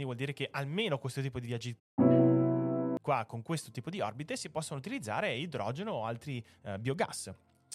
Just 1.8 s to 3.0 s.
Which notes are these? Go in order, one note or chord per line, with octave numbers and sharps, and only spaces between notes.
C3 F#3 B3 E4